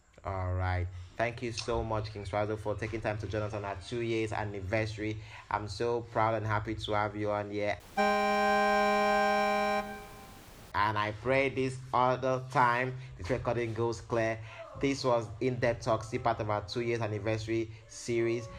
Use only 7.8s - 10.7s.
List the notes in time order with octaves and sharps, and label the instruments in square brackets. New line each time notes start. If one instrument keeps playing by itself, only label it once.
[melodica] G#3 G5